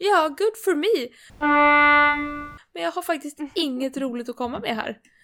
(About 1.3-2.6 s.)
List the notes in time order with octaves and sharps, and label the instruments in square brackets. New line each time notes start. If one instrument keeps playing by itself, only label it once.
[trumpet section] D4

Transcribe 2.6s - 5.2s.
Men jag har faktiskt inget roligt att komma med här.